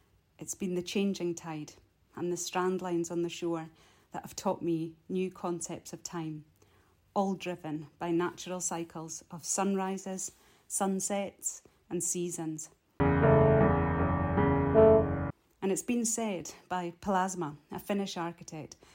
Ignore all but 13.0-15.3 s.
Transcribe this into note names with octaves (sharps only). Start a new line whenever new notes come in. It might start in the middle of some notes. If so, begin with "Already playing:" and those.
Already playing: F#1 E2 C#3
F#1 A3
E2 C#3
F#1
E2 C#3
F#1 A3